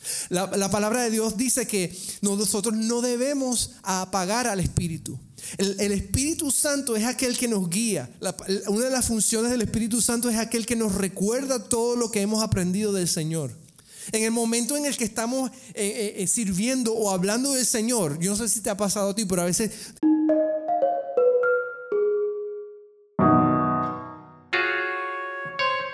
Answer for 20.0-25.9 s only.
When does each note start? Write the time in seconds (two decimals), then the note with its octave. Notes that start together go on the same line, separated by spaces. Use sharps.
20.03 D#4
20.29 D#5
20.68 F5
20.82 C#5
21.17 B4
21.43 F6
21.92 G#4
23.19 F#2 B2 D#3
24.53 F4 F#4 G#4 C#5
25.59 C5 C#5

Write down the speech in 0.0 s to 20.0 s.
La, palabra de Dios dice que nosotros no debemos apagar al Espíritu. El, Espíritu Santo es aquel que nos guía. una de las funciones del Espíritu Santo es aquel que nos recuerda todo lo que hemos aprendido del Señor. En el momento en el que estamos eh, eh, eh, sirviendo o hablando del Señor, yo no sé si te ha pasado a ti, pero a veces